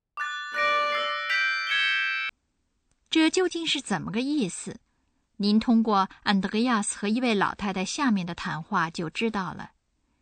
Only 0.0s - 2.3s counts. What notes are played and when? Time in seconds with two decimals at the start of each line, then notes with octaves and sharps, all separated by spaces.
0.17 D6 F#6 A6
0.54 D5 F#6 A#6 D7
0.92 E6 A6 C7
1.30 G6 B6 D7 F7
1.67 G#6 C#7 E7 G7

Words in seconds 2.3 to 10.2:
这究竟是怎么个意思？您通过安德烈亚斯和一位老太太下面的谈话就知道了。